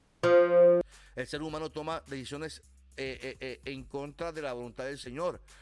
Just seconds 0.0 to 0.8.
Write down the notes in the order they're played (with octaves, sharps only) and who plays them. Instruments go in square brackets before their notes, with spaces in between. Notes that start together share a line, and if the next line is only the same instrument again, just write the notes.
[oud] F3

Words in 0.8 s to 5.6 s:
El ser humano toma decisiones eh, eh, eh, en contra de la voluntad del Señor.